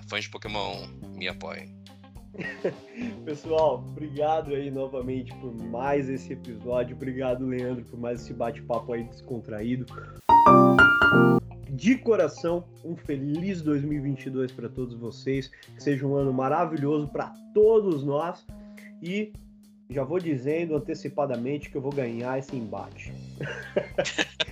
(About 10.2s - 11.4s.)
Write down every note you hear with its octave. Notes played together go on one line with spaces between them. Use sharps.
A#5
C3 G3 C4 F4 D6
F6
F6
C3 F3 A#3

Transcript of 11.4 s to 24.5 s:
De coração, um feliz 2022 para todos vocês. Que seja um ano maravilhoso para todos nós. E já vou dizendo antecipadamente que eu vou ganhar esse embate.